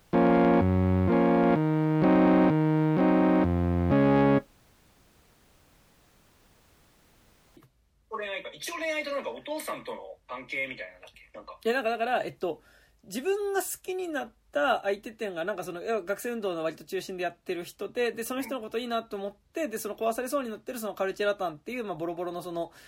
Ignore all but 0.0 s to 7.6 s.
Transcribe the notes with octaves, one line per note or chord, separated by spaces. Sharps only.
F3 A#3 C#4
F#2
F3 A#3 C#4
D#3
F#3 C4 D#4
D#3
F#3 C4 D#4
F2
C#3 G#3 C#4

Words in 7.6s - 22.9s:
い恋愛か。一応恋愛となんかお父さんとの関係みたいなんだっけ？なんか。やなんかだから、えっと、自分が好きになった相手店がなんかその学生運動の割と中心でやってる人で、で、その人のこといいなと思って、で、その壊されそうになってるそのカルチェラタンっていう、まあボロボロのその